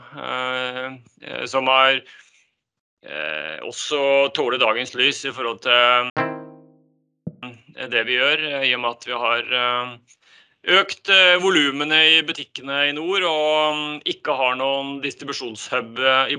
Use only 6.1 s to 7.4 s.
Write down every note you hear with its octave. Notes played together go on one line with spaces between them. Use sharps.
D#3 C4 E4